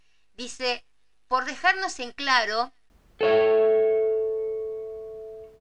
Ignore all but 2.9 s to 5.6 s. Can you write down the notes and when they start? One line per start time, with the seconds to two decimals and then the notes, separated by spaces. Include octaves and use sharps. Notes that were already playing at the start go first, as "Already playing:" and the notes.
3.21 A4 C#5 E5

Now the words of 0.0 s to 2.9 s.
Dice, por dejarnos en claro